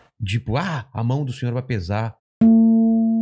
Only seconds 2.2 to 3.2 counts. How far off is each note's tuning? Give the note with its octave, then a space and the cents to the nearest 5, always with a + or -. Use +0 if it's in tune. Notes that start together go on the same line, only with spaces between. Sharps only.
A3 +45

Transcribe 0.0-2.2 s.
Tipo, ah, a mão do senhor vai pesar.